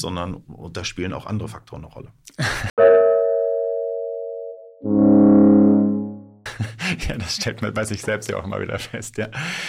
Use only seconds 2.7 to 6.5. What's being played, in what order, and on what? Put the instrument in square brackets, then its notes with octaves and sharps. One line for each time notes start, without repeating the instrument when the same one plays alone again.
[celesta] A#4 C#5 E5
[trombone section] G#2 C#4